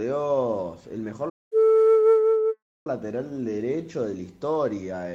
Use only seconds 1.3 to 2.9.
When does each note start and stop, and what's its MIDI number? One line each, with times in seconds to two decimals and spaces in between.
1.53 2.50 69